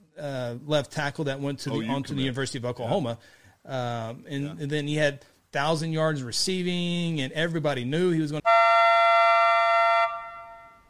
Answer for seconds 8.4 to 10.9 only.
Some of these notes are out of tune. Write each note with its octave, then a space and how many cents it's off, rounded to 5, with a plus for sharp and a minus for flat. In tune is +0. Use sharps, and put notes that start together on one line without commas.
F5 -40 A#5 -35 D6 +0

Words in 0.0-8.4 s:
uh, left tackle that went to the Oh, onto the. University of Oklahoma, um, and, and then he had thousand yards receiving, and everybody knew he was going